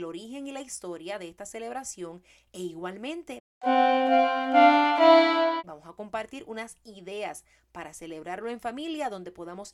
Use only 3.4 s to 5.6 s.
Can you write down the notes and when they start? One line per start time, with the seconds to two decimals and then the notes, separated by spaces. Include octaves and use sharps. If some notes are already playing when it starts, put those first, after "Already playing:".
3.64 C4 F#5
4.09 C4 F5
4.53 D4 F5
4.99 E4 E5